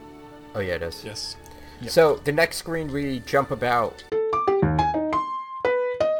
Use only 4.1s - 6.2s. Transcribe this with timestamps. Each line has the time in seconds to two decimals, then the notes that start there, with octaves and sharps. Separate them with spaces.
4.12 A4
4.33 D6
4.47 G4
4.62 D#2
4.79 G#5
4.94 D#4
5.13 C6
5.65 B4
6.00 D#5